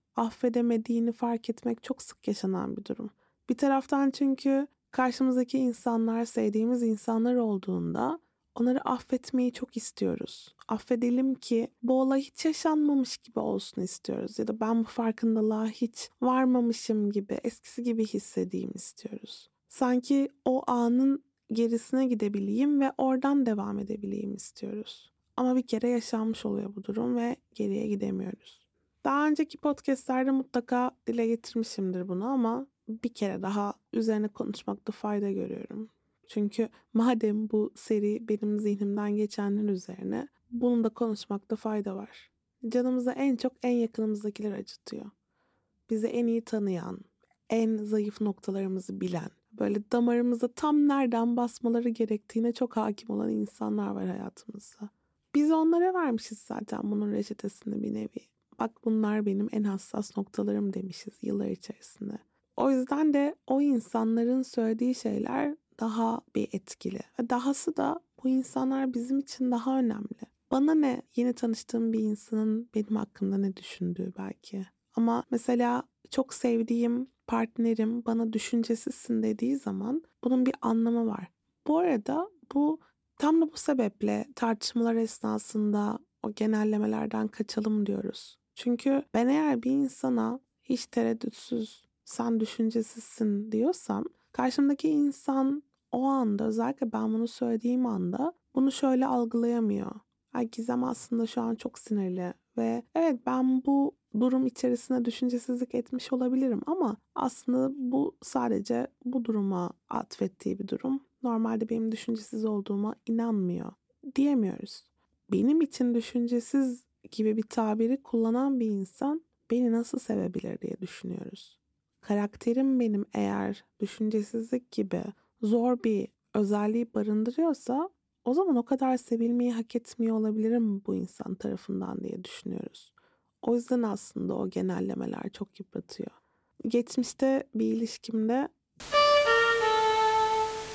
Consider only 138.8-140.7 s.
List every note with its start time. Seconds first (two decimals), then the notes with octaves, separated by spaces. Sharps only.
138.93 D5
139.27 A#4
139.62 A4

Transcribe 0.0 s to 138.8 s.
affedemediğini fark etmek çok sık yaşanan bir durum. Bir taraftan çünkü karşımızdaki insanlar sevdiğimiz insanlar olduğunda onları affetmeyi çok istiyoruz. Affedelim ki bu olay hiç yaşanmamış gibi olsun istiyoruz. Ya da ben bu farkındalığa hiç varmamışım gibi, eskisi gibi hissedeyim istiyoruz. Sanki o anın gerisine gidebileyim ve oradan devam edebileyim istiyoruz. Ama bir kere yaşanmış oluyor bu durum ve geriye gidemiyoruz. Daha önceki podcastlerde mutlaka dile getirmişimdir bunu ama bir kere daha üzerine konuşmakta fayda görüyorum. Çünkü madem bu seri benim zihnimden geçenler üzerine bunu da konuşmakta fayda var. Canımıza en çok en yakınımızdakiler acıtıyor. Bizi en iyi tanıyan, en zayıf noktalarımızı bilen, böyle damarımıza tam nereden basmaları gerektiğine çok hakim olan insanlar var hayatımızda. Biz onlara vermişiz zaten bunun reçetesini bir nevi. Bak bunlar benim en hassas noktalarım demişiz yıllar içerisinde. O yüzden de o insanların söylediği şeyler daha bir etkili. Ve dahası da bu insanlar bizim için daha önemli. Bana ne yeni tanıştığım bir insanın benim hakkımda ne düşündüğü belki. Ama mesela çok sevdiğim partnerim bana düşüncesizsin dediği zaman bunun bir anlamı var. Bu arada bu tam da bu sebeple tartışmalar esnasında o genellemelerden kaçalım diyoruz. Çünkü ben eğer bir insana hiç tereddütsüz sen düşüncesizsin diyorsam karşımdaki insan o anda özellikle ben bunu söylediğim anda bunu şöyle algılayamıyor. Ay Gizem aslında şu an çok sinirli ve evet ben bu durum içerisinde düşüncesizlik etmiş olabilirim ama aslında bu sadece bu duruma atfettiği bir durum. Normalde benim düşüncesiz olduğuma inanmıyor diyemiyoruz. Benim için düşüncesiz gibi bir tabiri kullanan bir insan beni nasıl sevebilir diye düşünüyoruz. Karakterim benim eğer düşüncesizlik gibi zor bir özelliği barındırıyorsa o zaman o kadar sevilmeyi hak etmiyor olabilirim bu insan tarafından diye düşünüyoruz. O yüzden aslında o genellemeler çok yıpratıyor. Geçmişte bir ilişkimde,